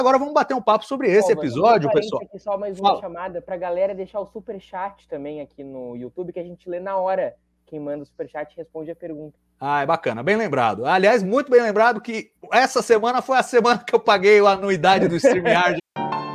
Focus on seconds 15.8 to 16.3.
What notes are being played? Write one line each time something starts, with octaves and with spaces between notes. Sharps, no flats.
D3 F#3 A3 G5 A#5
A5 C6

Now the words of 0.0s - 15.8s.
agora vamos bater um papo sobre esse mas episódio, pessoal. Aqui, só mais uma Fala. chamada pra galera deixar o super chat também aqui no YouTube, que a gente lê na hora. Quem manda o super chat responde a pergunta. Ah, é bacana, bem lembrado. Aliás, muito bem lembrado que essa semana foi a semana que eu paguei a anuidade do StreamYard